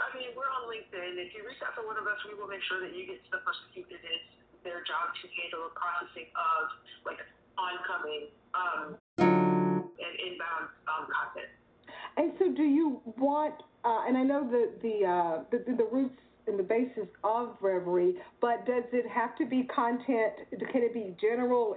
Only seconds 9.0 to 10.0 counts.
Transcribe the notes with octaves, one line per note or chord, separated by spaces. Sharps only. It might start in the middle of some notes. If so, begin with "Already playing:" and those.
D3 F#3 D#4 F4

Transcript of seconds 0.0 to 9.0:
I mean, we're on LinkedIn. If you reach out to one of us, we will make sure that you get to the person who did it is their job to handle the processing of, like, oncoming um,